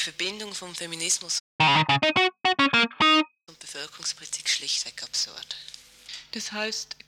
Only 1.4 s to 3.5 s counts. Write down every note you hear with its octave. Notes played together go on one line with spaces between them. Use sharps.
D#3
C#3
D#3
C#3
D#4
F#4
F#4
C#4
A#3
D#4